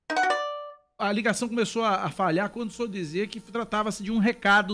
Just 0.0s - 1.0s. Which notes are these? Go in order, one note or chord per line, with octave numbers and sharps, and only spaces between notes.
D#4
F#5
F#4
D5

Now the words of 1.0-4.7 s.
A ligação começou a, a falhar quando o senhor dizia que tratava-se de um recado,